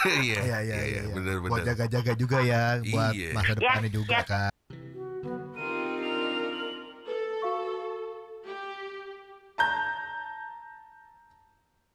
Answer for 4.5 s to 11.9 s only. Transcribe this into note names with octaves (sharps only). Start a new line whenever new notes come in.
C3 E3
F#4
D3 D#3 F#3 B3
C4 D#4 F4 G4 A#4 D#7
D4 A#4 F7
F#7
A4 B4
F#4 F5 C#6
G4
A5 A#5 G6